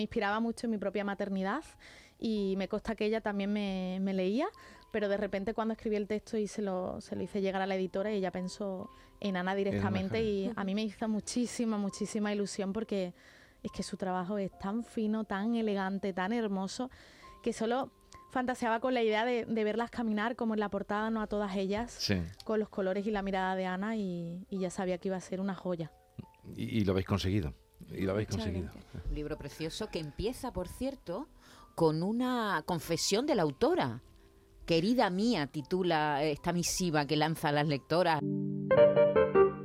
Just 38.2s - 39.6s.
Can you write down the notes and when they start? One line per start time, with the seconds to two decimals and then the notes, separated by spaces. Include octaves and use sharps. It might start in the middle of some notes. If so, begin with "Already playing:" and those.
Already playing: D3 G3 D4
38.71 C5
38.77 A#4 D5
38.96 A#4 D5
39.16 A4 C5
39.35 G4 A#4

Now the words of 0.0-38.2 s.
inspiraba mucho en mi propia maternidad y me consta que ella también me, leía, pero de repente cuando escribí el texto y se lo, se lo hice llegar a la editora, ella pensó en Ana directamente y a mí me hizo muchísima, muchísima ilusión porque es que su trabajo es tan fino, tan elegante, tan hermoso que solo fantaseaba con la idea de, verlas caminar como en la portada, no a todas ellas, con los colores y la mirada de Ana y, ya sabía que iba a ser una joya. Y, lo habéis conseguido. Y lo habéis conseguido. Un libro precioso que empieza, por cierto, con una confesión de la autora. Querida mía, titula esta misiva que lanza a las lectoras,